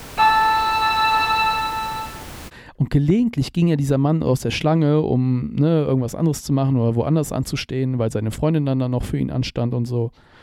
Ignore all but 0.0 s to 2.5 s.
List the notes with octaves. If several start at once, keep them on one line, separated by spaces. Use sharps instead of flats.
A5 E6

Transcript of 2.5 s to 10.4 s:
Und gelegentlich ging ja dieser Mann aus der Schlange, um ne, irgendwas anderes zu machen oder woanders anzustehen, weil seine Freundin dann, dann noch für ihn anstand und so.